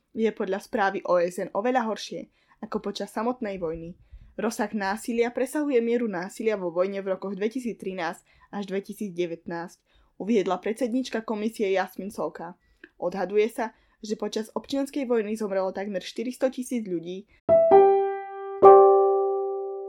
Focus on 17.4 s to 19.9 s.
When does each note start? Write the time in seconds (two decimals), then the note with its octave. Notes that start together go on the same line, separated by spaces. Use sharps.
17.49 E5
17.71 G4 G5
18.62 G4 C5 D5 G5 D6